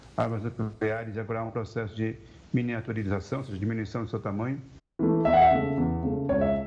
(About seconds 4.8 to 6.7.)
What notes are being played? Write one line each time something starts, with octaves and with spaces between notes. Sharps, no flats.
E3 A3
E2 E5
F#5
E5
C#3 A3
E2
C#3 A3
C#2 C#5
E5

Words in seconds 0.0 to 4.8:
armas nucleares e agora há um processo de miniaturização, ou seja, diminuição do seu tamanho.